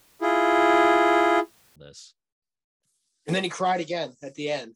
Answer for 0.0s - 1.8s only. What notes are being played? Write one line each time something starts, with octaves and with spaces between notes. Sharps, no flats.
E4 F4 G#4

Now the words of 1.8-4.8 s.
this. And then he cried again at the end.